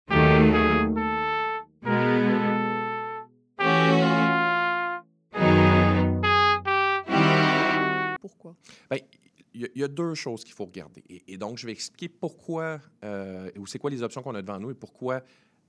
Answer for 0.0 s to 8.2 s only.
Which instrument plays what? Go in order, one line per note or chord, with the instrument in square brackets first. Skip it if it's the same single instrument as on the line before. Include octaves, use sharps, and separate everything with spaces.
[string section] D#2 D#3 F#3 A3 [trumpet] G4
[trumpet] G#4
A4
[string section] B2 G#3 B3 [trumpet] A#4
[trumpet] A4
[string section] E3 A3 C#4 F#4 [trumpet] G4
[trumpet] F4
[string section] F#2 D#3 F#3 B3 D#4 [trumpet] G#4
[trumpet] G#4
G4
[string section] D#3 G3 C4 E4 G4 [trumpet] F#4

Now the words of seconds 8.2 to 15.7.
Pourquoi? Bien, il y, a- il y a deux choses qu'il faut regarder. Et, et donc, je vais expliquer pourquoi, euh, ou c'est quoi les options qu'on a devant nous et pourquoi,